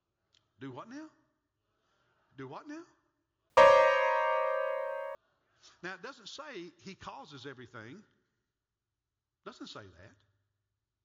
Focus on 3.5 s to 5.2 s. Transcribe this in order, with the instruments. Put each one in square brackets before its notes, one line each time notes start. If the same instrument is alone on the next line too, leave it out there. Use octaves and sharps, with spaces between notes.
[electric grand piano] C5 C#5 D#5 A#5 B5 D6